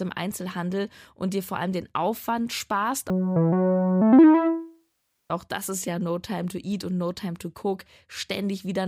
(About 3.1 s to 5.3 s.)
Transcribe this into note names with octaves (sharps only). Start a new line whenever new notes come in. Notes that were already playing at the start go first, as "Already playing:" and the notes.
Already playing: F#3
E3
F#3
A3
C4
E4
D#4
E4